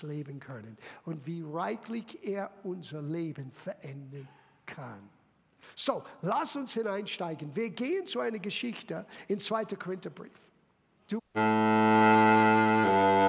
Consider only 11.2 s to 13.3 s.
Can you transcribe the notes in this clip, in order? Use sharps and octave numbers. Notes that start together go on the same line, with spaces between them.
A2
G2